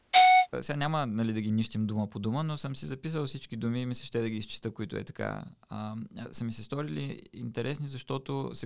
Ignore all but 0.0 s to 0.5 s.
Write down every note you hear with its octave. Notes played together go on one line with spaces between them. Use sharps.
F#5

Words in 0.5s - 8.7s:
сега няма нали, да ги нищим дума по дума, но съм си записал всички думи и мисля ще да ги изчита, които е така. А, са ми се сторили интересни, защото се